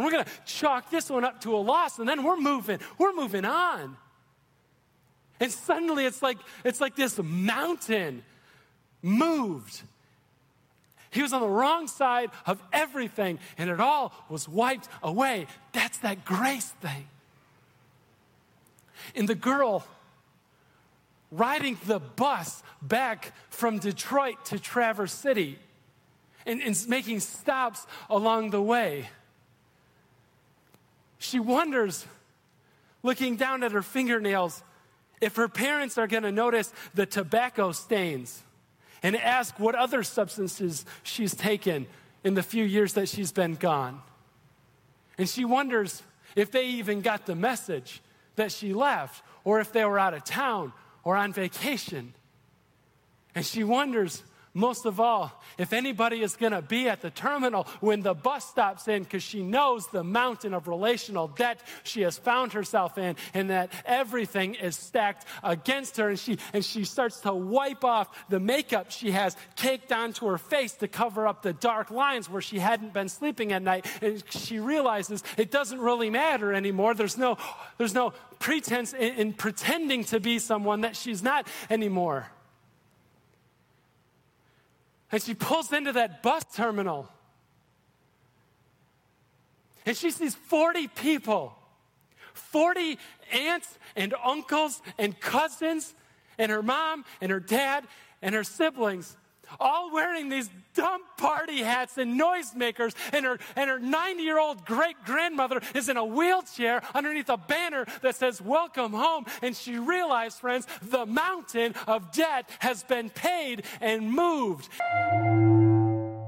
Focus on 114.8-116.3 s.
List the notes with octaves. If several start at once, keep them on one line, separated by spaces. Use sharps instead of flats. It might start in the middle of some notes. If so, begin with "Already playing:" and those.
Already playing: F5
G#2
A#2
A2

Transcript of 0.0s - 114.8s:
We're going to chalk this one up to a loss, and then we're moving. We're moving on. And suddenly it's like, it's like this mountain moved he was on the wrong side of everything, and it all was wiped away. That's that grace thing. And the girl riding the bus back from Detroit to Traverse City and, and making stops along the way. She wonders, looking down at her fingernails, if her parents are going to notice the tobacco stains and ask what other substances she's taken in the few years that she's been gone. And she wonders if they even got the message that she left, or if they were out of town or on vacation. And she wonders most of all, if anybody is going to be at the terminal when the bus stops in, because she knows the mountain of relational debt she has found herself in, and that everything is stacked against her, and she and she starts to wipe off the makeup she has caked onto her face to cover up the dark lines where she hadn't been sleeping at night, and she realizes it doesn't really matter anymore. There's no there's no pretense in, in pretending to be someone that she's not anymore. And she pulls into that bus terminal. And she sees 40 people 40 aunts and uncles and cousins, and her mom and her dad and her siblings all wearing these dumb party hats and noisemakers, and her, and her 90 year old great grandmother is in a wheelchair underneath a banner that says, Welcome home. And she realized, friends, the mountain of debt has been paid and moved.